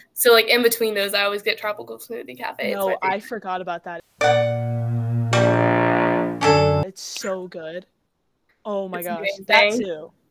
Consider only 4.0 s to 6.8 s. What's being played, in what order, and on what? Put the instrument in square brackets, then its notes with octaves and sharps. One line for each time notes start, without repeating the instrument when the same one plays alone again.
[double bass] A#2 [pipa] D5 F#5
[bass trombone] A#1 [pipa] G3
[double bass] F#2 D3 [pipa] C#4 D4 A4